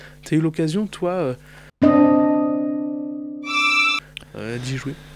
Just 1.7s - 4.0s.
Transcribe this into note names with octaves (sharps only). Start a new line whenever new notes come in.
C4 D4 D#5
D6 E6